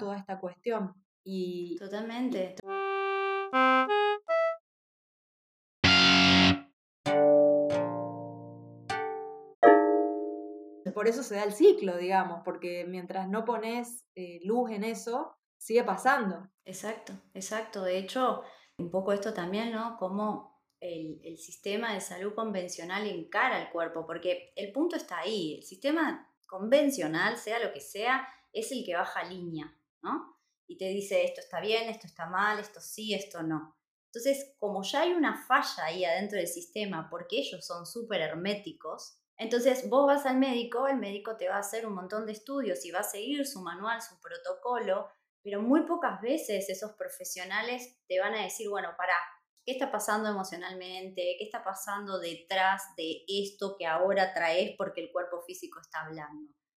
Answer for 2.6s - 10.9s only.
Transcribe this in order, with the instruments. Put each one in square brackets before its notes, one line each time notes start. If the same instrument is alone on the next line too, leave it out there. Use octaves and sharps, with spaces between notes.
[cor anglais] G4
C4
G#4
E5
[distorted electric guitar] F#2 F5
[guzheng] D3 G3 D5 F#5
A#2 F3 A#3
G4 A4 F#5 G5
[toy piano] D#4 E4 G#4 A#4 D5 F5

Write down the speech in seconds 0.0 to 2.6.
toda esta cuestión. Y, Totalmente.